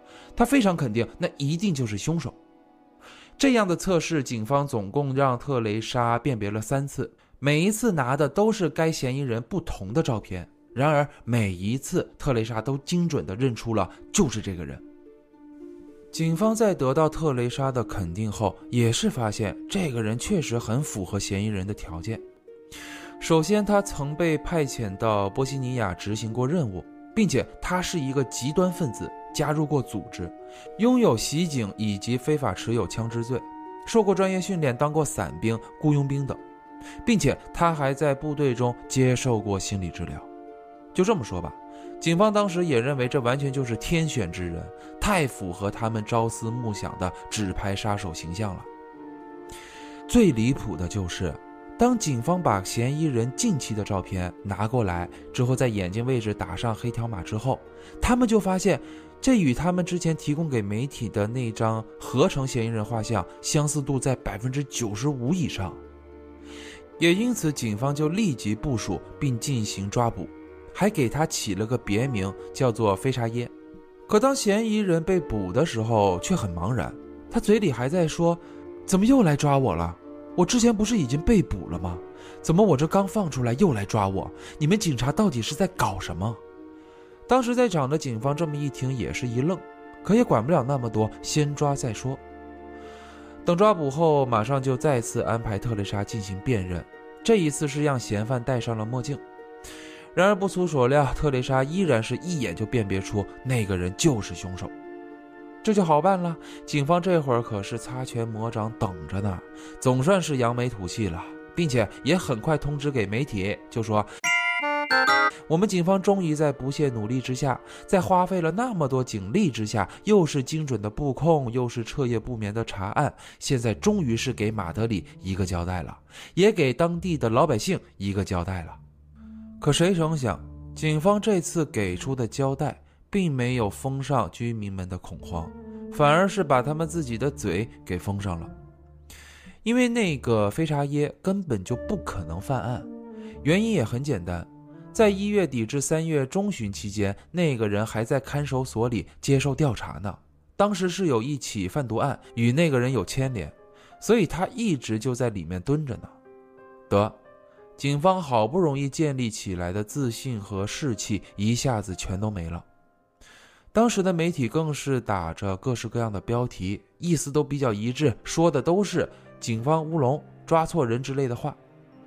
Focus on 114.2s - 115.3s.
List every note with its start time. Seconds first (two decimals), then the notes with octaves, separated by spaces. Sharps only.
114.24 F5 B5 C7 D7 F7
114.62 D4
114.91 C4 A#4 A5 G6
115.07 C#4 D#4 G#4 D#6 F6 B6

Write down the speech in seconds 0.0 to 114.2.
她非常肯定那一定就是凶手。这样的测试，警方总共让特蕾莎辨别了三次，每一次拿的都是该嫌疑人不同的照片。然而每一次，特蕾莎都精准地认出了就是这个人。警方在得到特蕾莎的肯定后，也是发现这个人确实很符合嫌疑人的条件。首先，他曾被派遣到波西尼亚执行过任务，并且他是一个极端分子，加入过组织，拥有袭警以及非法持有枪支罪，受过专业训练，当过伞兵、雇佣兵等，并且他还在部队中接受过心理治疗。就这么说吧。警方当时也认为这完全就是天选之人，太符合他们朝思暮想的纸牌杀手形象了。最离谱的就是，当警方把嫌疑人近期的照片拿过来之后，在眼睛位置打上黑条码之后，他们就发现这与他们之前提供给媒体的那张合成嫌疑人画像相似度在百分之九十五以上。也因此，警方就立即部署并进行抓捕。还给他起了个别名，叫做飞沙耶。可当嫌疑人被捕的时候，却很茫然。他嘴里还在说：“怎么又来抓我了？”我之前不是已经被捕了吗？怎么我这刚放出来又来抓我？你们警察到底是在搞什么？当时在场的警方这么一听也是一愣，可也管不了那么多，先抓再说。等抓捕后，马上就再次安排特蕾莎进行辨认，这一次是让嫌犯戴上了墨镜。然而不出所料，特蕾莎依然是一眼就辨别出那个人就是凶手。这就好办了，警方这会儿可是擦拳魔掌等着呢，总算是扬眉吐气了，并且也很快通知给媒体，就说